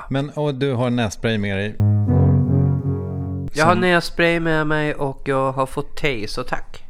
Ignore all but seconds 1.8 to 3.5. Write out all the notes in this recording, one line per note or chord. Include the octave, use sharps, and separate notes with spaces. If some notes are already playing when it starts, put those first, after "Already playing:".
Already playing: G#2
F#2 C#3 B3
F#2 C#3
F#2 C#3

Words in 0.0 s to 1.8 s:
Men och du har nässpray med dig.